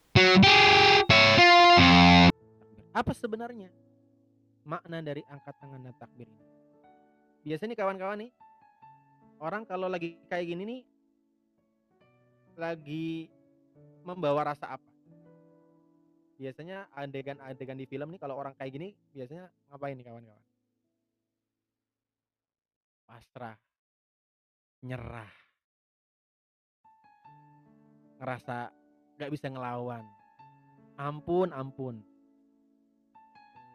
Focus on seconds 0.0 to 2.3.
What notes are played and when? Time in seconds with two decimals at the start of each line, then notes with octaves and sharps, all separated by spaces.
0.16 F#3
0.43 G4 G#4
1.10 C#5 E5
1.38 F4
1.77 F2